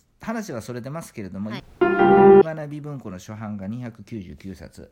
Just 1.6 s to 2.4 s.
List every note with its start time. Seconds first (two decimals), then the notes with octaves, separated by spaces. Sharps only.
1.81 G3 F4
1.99 C#2 G3 G4
2.17 G3 G4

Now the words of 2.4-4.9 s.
岩波文庫の初版が299冊。